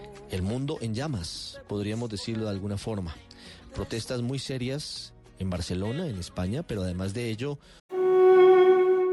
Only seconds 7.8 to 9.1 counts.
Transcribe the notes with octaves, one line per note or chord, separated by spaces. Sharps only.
F#4